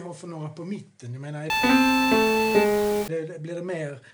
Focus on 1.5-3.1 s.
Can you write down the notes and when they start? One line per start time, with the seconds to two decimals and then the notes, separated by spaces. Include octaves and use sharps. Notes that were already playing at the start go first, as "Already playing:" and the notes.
Already playing: A5
1.63 B3
1.69 C4
2.11 A3
2.55 G#3